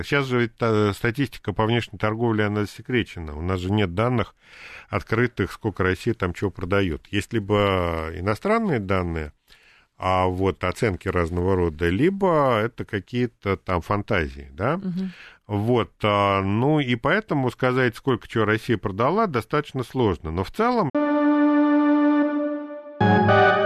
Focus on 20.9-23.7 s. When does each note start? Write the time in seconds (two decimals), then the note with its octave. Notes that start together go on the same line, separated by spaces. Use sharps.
20.95 D4
23.01 G#2 F#3 G#5
23.28 G4 D5 D#5 F#5